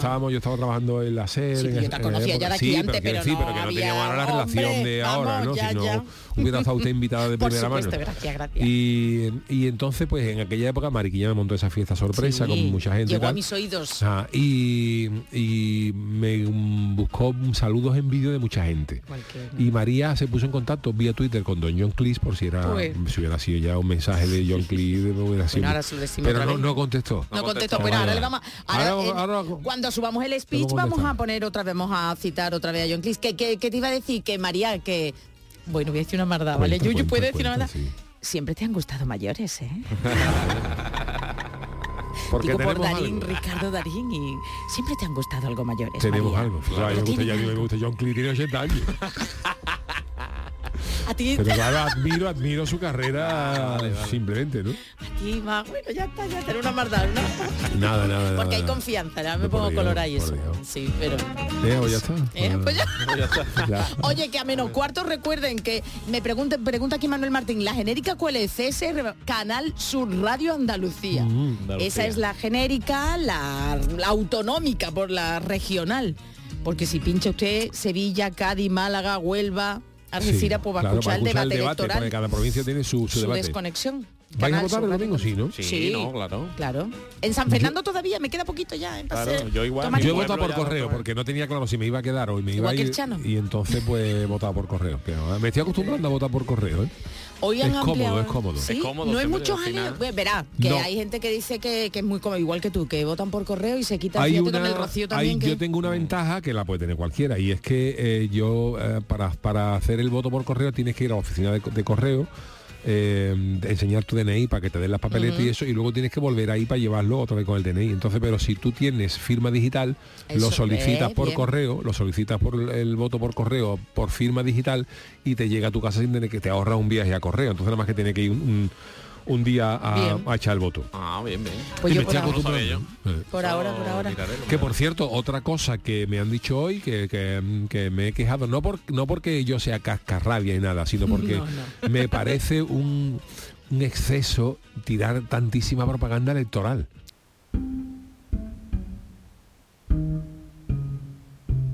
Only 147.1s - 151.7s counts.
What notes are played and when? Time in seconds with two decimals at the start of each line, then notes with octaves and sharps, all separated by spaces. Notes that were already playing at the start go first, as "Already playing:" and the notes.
147.54 C4
148.33 A3
148.73 F#3
149.90 D#3
150.69 C#3
151.49 C3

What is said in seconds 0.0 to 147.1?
estábamos, yo estaba trabajando en la serie. Sí, yo te en conocía ya de aquí Sí, antes, pero decir, no pero que no teníamos ahora la relación hombre, de ahora, vamos, ¿no? ya, si no ya. hubiera estado usted invitada de Por primera supuesto, mano. gracias, gracias. Y, y entonces, pues en aquella época Mariquilla me montó esa fiesta sorpresa Sí, con mucha gente. Llegó a mis oídos. Ah, y, y me buscó saludos en vídeo de mucha gente. Y María se puso en contacto vía Twitter con Don John Cleese por si era Pues. si hubiera sido ya un mensaje de John Cleese decimos pero no, no contestó. No, No contestó. Ahora Vale, le vamos a- vale. ahora, Ahora- eh, ahora- cuando subamos el speech vamos a poner otra vez, vamos a citar otra vez a John Cleese. Que, que, que te iba a decir que María, que bueno, voy a decir una mardada, ¿vale? Cuenta, Yuyu cuenta, puede decir una mardada. sí. Siempre te han gustado mayores, ¿eh? Porque Digo por Darín, algo. Ricardo Darín y siempre te han gustado algo mayores. Tenemos María. algo. Pero me gusta, ya me gusta John Cleese tiene 80 años. A ti, Pero claro, admiro, admiro su carrera simplemente, ¿no? a ti va, bueno, ya está, ya tener una maldad, ¿no? Nada, nada, nada. Porque hay confianza, ya me pongo Dios, color ahí eso. Dios. Sí, pero. Eh, pues ya está. ¿Eh? Pues ya. Ya. Oye, que a menos cuarto recuerden que me pregunta, pregunta aquí Manuel Martín, ¿la genérica cuál es? CSR, Canal Sur Radio Andalucía. Mm, Andalucía. Esa es la genérica, la, la autonómica por la regional. Porque si pincha usted Sevilla, Cádiz, Málaga, Huelva, Algeciras, Sí, pues va a claro, escuchar el debate, electoral. cada provincia tiene su, su su debate. desconexión. ¿Vais a votar Sur el domingo? Sí, ¿no? Sí, no, claro. Claro. En San Fernando todavía me queda poquito ya. ¿eh? para Claro, yo igual. Yo he votado por correo porque no tenía claro si me iba a quedar o me iba Igual a ir y entonces pues he votado por correo. Que, ah, me estoy acostumbrando a votar por correo. ¿eh? Hoy han Es cómodo, es cómodo. ¿Sí? Es cómodo, no hay muchos años. Pues, Verá, que No. hay gente que dice que, que es muy cómodo, igual que tú, que votan por correo y se quitan Hay una, con el rocío hay- también. que- yo tengo una ventaja que la puede tener cualquiera y es que eh, yo eh, para, para hacer el voto por correo tienes que ir a la oficina de, de correo eh, enseñar tu DNI para que te den las papeletas y eso y luego tienes que volver ahí para llevarlo otra vez con el DNI entonces pero si tú tienes firma digital Eso, lo solicitas por bien. correo lo solicitas por el voto por correo por firma digital y te llega a tu casa sin tener que te ahorra un viaje a correo. Entonces nada más que tiene que ir un, un- un día a, echar el voto. Ah, bien, bien. Pues Y yo me por estoy ahora. Eh. por ahora, por ahora. Que por cierto, otra cosa que me han dicho hoy, que, que- que me he quejado, no, por, no porque yo sea cascarrabia y nada, sino porque No, me parece un, un exceso tirar tantísima propaganda electoral.